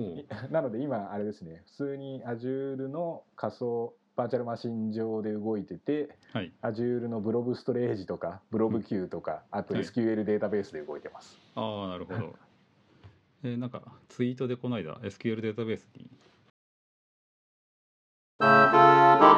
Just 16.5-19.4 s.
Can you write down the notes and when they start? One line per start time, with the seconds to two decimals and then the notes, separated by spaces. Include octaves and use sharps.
18.41 A2 C#3 A3 E6 G6
18.72 C#3 F4 A4
19.20 D#3 G#3 D#4 E4 G4 A4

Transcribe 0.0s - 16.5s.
なので今あれですね。普通に Azure の仮想バーチャルマシン上で動いててはい。Azure のブロブストレージとかブロブ Q とか、あとはい SQL データベースで動いてます、ああなるほど。えーなんかツイートでこの間 SQL データベースに